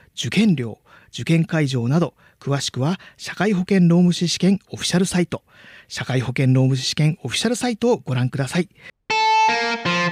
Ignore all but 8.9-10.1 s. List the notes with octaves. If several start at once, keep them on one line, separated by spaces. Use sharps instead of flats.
A4
A#3
F3